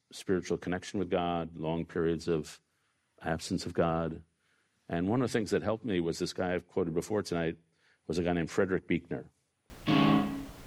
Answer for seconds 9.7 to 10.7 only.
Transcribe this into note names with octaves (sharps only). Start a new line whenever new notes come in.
D#3 G#3 C#4